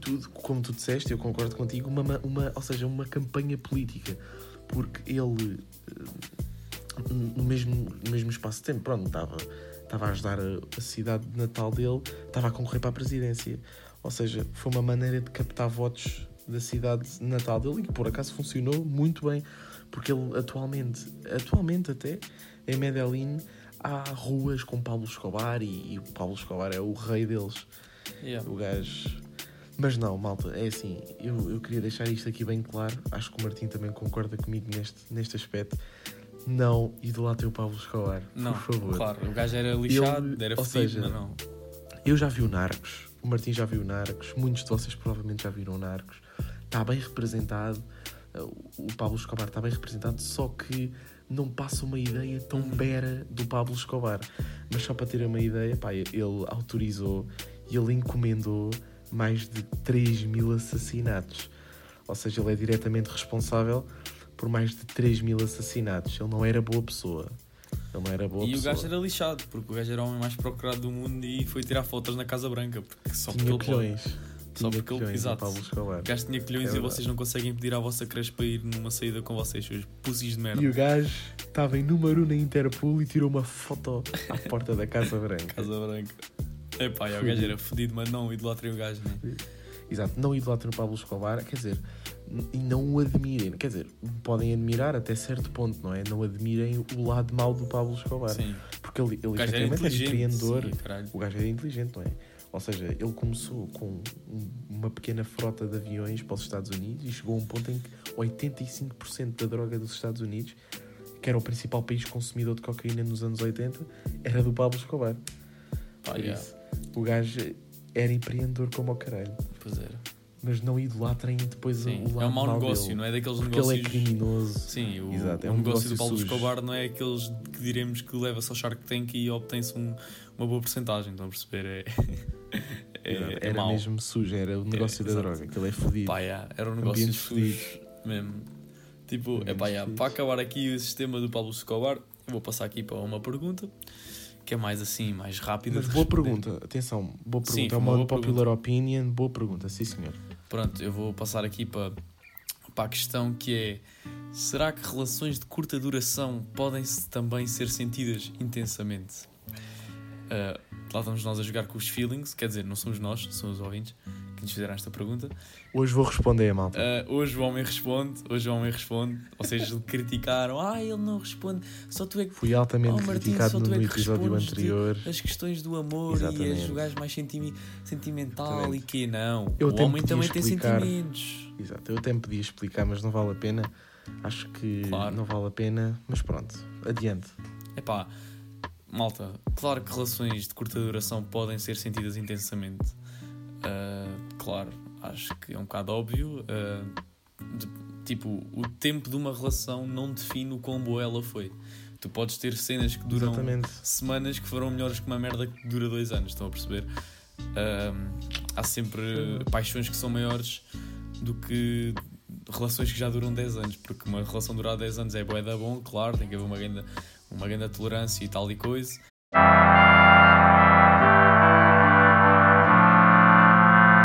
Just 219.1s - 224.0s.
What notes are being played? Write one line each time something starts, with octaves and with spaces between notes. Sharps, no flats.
F2 E3 G3 E5
F5
E5
G2 E3 A3 G4
E4
D4
D4
A2 F3 A3 D4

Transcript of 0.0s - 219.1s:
tudo, como tu disseste, eu concordo contigo, uma, uma, ou seja, uma campanha política, porque ele, eh, no mesmo, no mesmo espaço de tempo, pronto, estava, estava a ajudar a, cidade de natal dele, estava a concorrer para a presidência, ou seja, foi uma maneira de captar votos da cidade de natal dele e que por acaso funcionou muito bem, porque ele atualmente, atualmente até, em Medellín, há ruas com Pablo Escobar e, e o Pablo Escobar é o rei deles. Yeah. O gajo. Mas não, malta, é assim, eu, eu queria deixar isto aqui bem claro. Acho que o Martim também concorda comigo neste, neste aspecto. Não idolatrem o Pablo Escobar, Não, por favor. claro, o gajo era lixado, Ele- era fedido, seja, não. Eu já vi o Narcos, o Martim já viu o Narcos, muitos de vocês provavelmente já viram o Narcos. Está bem representado, o Pablo Escobar está bem representado, só que não passa uma ideia tão Uhum. bera do Pablo Escobar. Mas só para terem uma ideia, pá, ele autorizou e ele encomendou mais de 3 mil assassinatos. Ou seja, ele é diretamente responsável por mais de 3 mil assassinatos. Ele não era boa pessoa. Ele não era boa E o pessoa. gajo era lixado, porque o gajo era o homem mais procurado do mundo e foi tirar fotos na Casa Branca, porque só porque Tinha ele pode. colhões. Só Tinha porque ele- o exato. Pablo Escobar. O gajo tinha colhões É e vocês não conseguem pedir à vossa creche para ir numa saída com vocês, seus pussies de merda. E o gajo estava em número na Interpol e tirou uma foto à porta da Casa Branca. Casa Branca. Epá, e o gajo era fodido, mas não, idolatrem o gajo, né? Exato, não idolatrem o Pablo Escobar, quer dizer, e não o admirem. Quer dizer, podem admirar até certo ponto, não é? Não admirem o lado mau do Pablo Escobar. Sim. Porque ele, ele efetivamente é empreendedor. Sim. O gajo era inteligente, não é? Ou seja, ele começou com um- uma pequena frota de aviões para os Estados Unidos e chegou a um ponto em que 85% da droga dos Estados Unidos, que era o principal país consumidor de cocaína nos anos 80, era do Pablo Escobar. Por yeah. isso, o gajo era empreendedor como o caralho. Pois era. Mas não idolatrem depois Sim. o lado É um mau negócio, dele, não é daqueles Porque negócios. ele é criminoso. Sim, o, Exato, é o um negócio negócio do Paulo sujo. Escobar não é aqueles que diremos que leva-se ao Shark Tank e obtém-se um- uma boa porcentagem, estão a perceber? É, é, é era mau. mesmo sujo, era o negócio da exato. droga, que ele é fodido. Pá, yeah, era um negócio Ambientes sujo mesmo. Tipo, É é pá, fixe. para acabar aqui o sistema do Pablo Escobar, eu vou passar aqui para uma pergunta que é mais assim, mais rápida. Mas boa responder. pergunta, atenção, boa Sim, pergunta. é uma uma popular opinion, boa pergunta, sim senhor. Pronto, eu vou passar aqui para, para a questão que é: será que relações de curta duração podem -se também ser sentidas intensamente? Ah, lá estamos nós a jogar com os feelings, quer dizer, não somos nós, são os ouvintes que nos fizeram esta pergunta. Hoje vou responder, malta. Ah, hoje o homem responde, hoje o homem responde, ou seja, lhe criticaram, ah, ele não responde, só tu é que Fui altamente Oh, Martim, criticado no, é no episódio anterior. as questões do amor e Exatamente. és o gajo mais sentimi- sentimental Exatamente. e que não. Eu o homem também tem explicar. sentimentos. Exato, eu até me podia explicar, mas não vale a pena. Acho que Claro. não vale a pena, mas pronto, adiante. Epá, malta, claro que relações de curta duração podem ser sentidas intensamente. Ah, claro, acho que é um bocado óbvio. ah, de- tipo, o tempo de uma relação não define o quão boa ela foi. Tu podes ter cenas que duram Exatamente. semanas que foram melhores que uma merda que dura dois anos, estão a perceber? Ahm, há sempre paixões que são maiores do que relações que já duram 10 anos, porque uma relação durar 10 anos é bué da bom, claro, tem que haver uma grande, uma grande tolerância e tal e coisa,